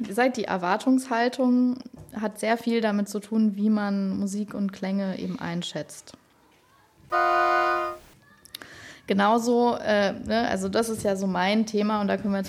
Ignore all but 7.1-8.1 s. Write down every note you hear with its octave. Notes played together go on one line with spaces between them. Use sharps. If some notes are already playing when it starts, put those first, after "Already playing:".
F4 B4 D#5 F5 F#5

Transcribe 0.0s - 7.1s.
Seit die Erwartungshaltung hat sehr viel damit zu tun, wie man Musik und Klänge eben einschätzt.